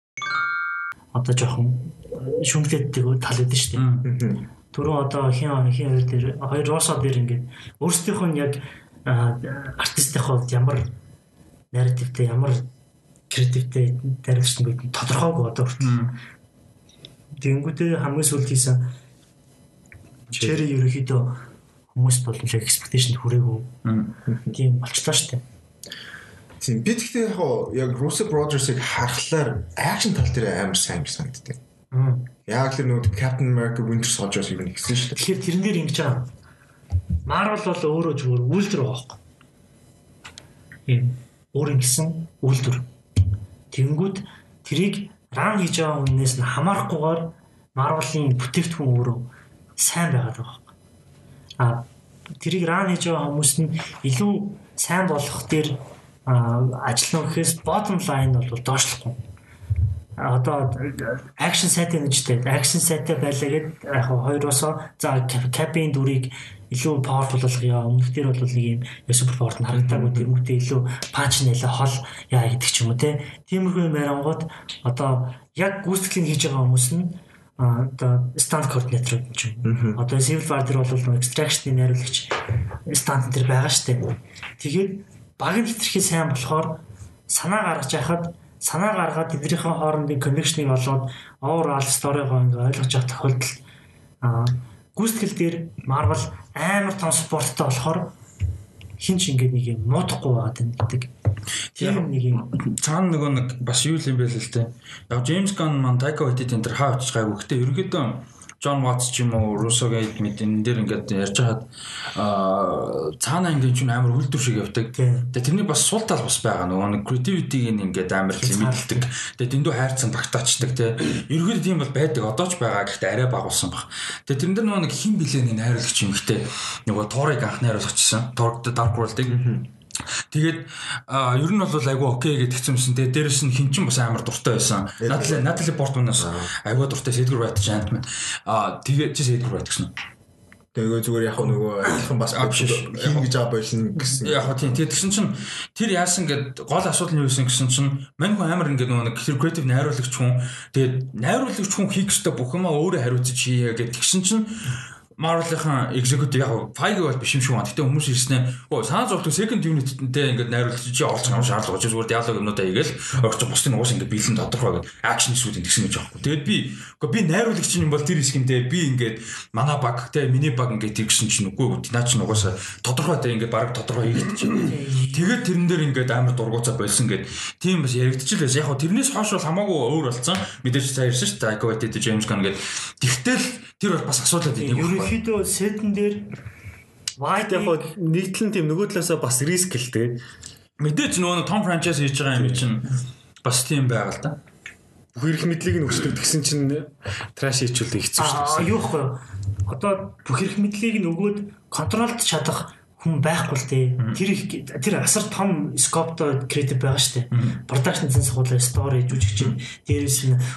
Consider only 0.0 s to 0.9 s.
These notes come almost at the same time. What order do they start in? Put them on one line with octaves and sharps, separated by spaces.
C#7 D6 G6 F6 D#6